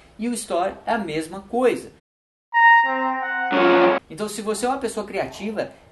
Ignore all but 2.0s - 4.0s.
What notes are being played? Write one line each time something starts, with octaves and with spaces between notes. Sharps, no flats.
A#5
C4
F#5
F#2 F3 C#5